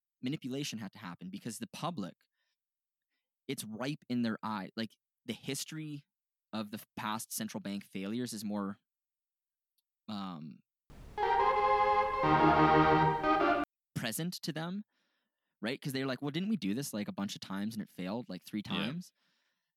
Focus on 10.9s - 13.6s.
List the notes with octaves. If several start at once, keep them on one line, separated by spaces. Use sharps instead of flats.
G#4
G4 A#4
G#4 C5
G#4 C5
C5
D#2 D#3 G4 A#4
F4 G#4
G4 A#4
D#4 G4
D4 F4